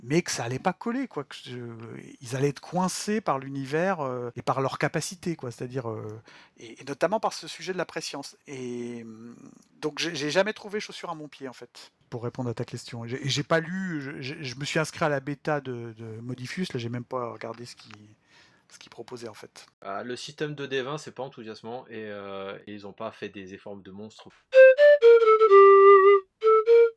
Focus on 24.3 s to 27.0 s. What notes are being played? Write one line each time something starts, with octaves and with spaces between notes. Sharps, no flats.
C5
D5
A#4
A#4
A4
A4
G4
A4
A#4